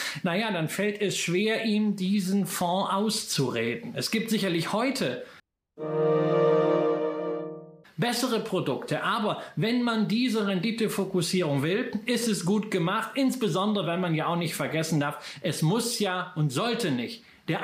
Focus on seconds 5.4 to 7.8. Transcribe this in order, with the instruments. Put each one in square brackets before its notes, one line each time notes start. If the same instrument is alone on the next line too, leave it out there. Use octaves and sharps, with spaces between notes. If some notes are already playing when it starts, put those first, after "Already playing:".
[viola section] D#3 F3 A#4 D5